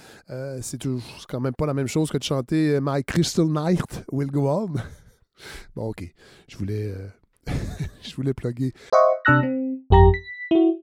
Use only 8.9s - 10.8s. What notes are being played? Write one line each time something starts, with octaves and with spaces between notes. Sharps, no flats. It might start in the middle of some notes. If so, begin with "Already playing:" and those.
C5 D#5 E5 F#5 C#6
C3 D4 A5 E6 F#6 A#6
C4
G1 F2 G4 A#5 A#6
B6
E4 F#4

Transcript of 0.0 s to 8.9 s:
c'est quand même pas la même chose que de chanter My Crystal Night Will Go On. bon, ok. Je voulais je voulais plugger